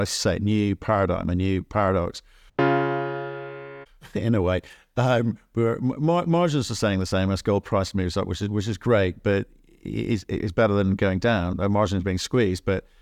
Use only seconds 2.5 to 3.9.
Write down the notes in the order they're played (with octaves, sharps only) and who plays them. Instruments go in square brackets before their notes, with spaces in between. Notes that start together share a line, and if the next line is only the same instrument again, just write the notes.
[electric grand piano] C#3 F4